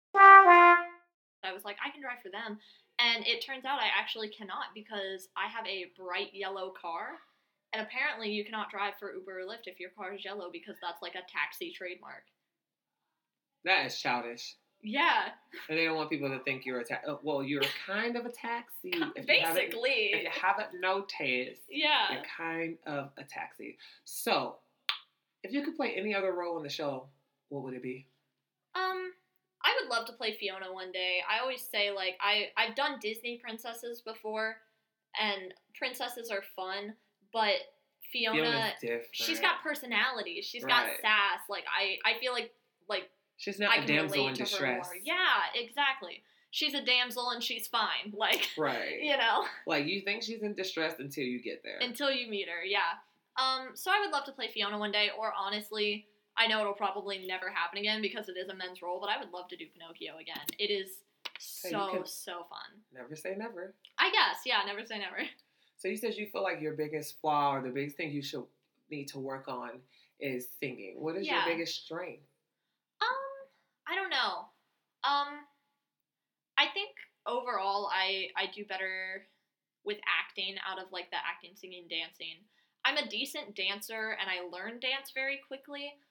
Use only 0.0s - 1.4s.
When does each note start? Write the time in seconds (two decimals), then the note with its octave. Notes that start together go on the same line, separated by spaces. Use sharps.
0.15 G4
0.45 F4